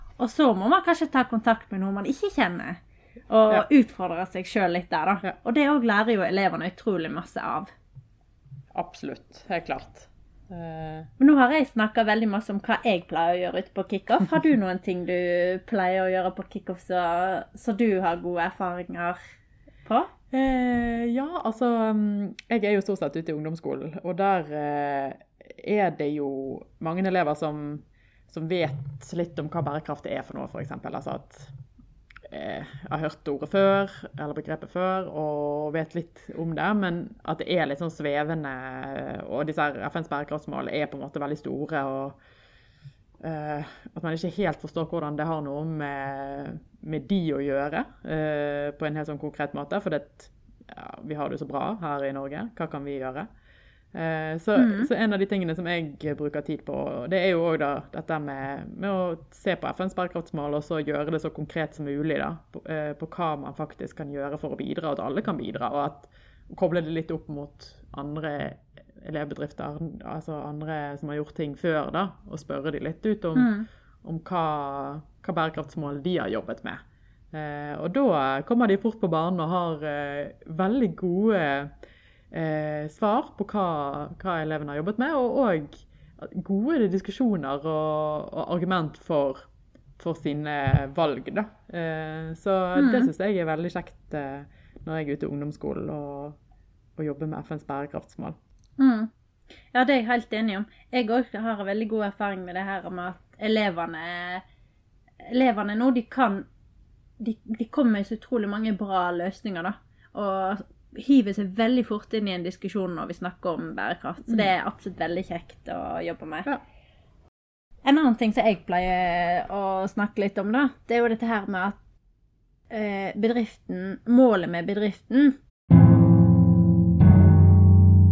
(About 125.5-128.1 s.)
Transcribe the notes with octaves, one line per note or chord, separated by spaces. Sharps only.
F2 A2 E3 C4
F#2 D#3 F#3 G#3